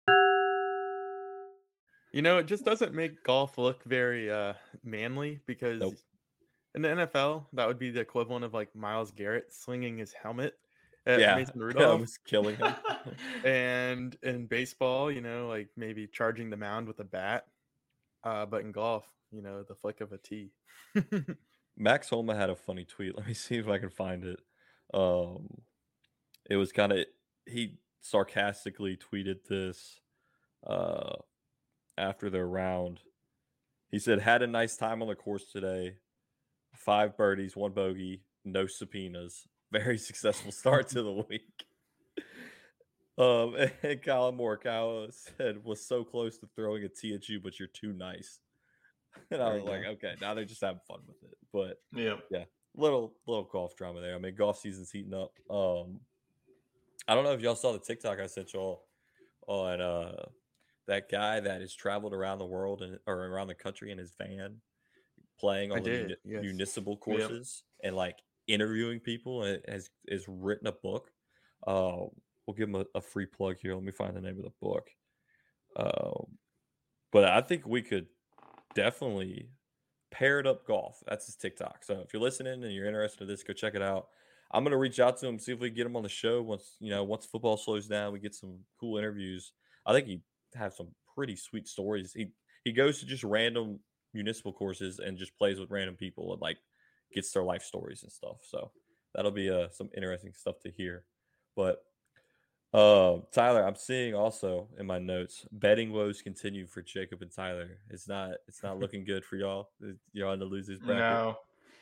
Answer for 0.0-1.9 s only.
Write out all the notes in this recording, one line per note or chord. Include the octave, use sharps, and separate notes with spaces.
G4 F#5 E6 F#6 G#6 F7